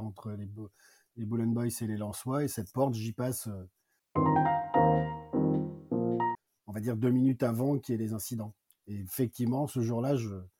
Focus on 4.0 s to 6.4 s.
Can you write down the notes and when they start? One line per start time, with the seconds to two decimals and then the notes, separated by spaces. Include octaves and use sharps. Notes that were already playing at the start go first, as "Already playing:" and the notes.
4.15 G1 F2 D#3 C6
4.26 A#5
4.36 G5
4.45 F5 A#5
4.74 D#2 D#3 C4 F5 A#5
5.33 F2 D#3 G3
5.91 A#2 F3 A#3 F4
6.20 A#5